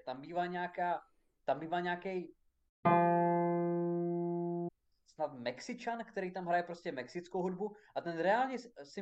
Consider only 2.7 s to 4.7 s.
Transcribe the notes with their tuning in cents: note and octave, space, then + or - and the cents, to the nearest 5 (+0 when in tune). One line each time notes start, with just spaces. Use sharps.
F3 -20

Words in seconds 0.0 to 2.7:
tam bývá nějaká, tam bývá nějaký